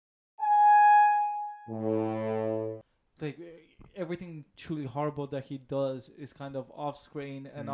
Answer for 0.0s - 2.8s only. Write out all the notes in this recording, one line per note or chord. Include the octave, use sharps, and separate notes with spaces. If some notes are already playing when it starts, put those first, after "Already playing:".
G#5
A2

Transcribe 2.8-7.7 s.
like everything truly horrible that he does is kind of off screen and Mm.